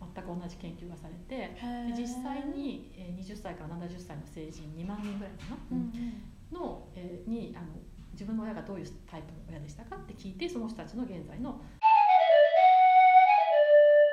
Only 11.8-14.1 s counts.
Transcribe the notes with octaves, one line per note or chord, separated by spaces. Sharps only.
A5
G#5
F#5
E5
D5
E5
F#5
G#5
E5
D5
D5